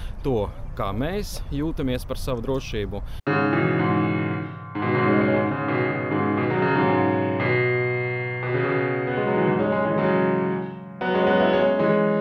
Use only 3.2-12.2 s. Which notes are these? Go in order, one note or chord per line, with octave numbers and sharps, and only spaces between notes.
G#2 C#3
B2 E3
G#2
G#2
B2
G#2 C#3
G#3 C#4
G#3 C#4
G#2 C#3
G#2 C#3
B2
B2
G#2 C#3
B2
C#3 F#3
C#3 F#3
G#2 C#3
G#2
B2
B2
C#3
B2
B3
G#3
F#3
E3
G#2 C#3
G#3 C#4
G#3 C#4
E3 G#3
C#3 F#3
F#3 B3
G#3 C#4
F#3 B3
B3 E4
G#3 C#4
E3 G#3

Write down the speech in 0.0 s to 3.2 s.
to, kā mēs jūtamies par savu drošību,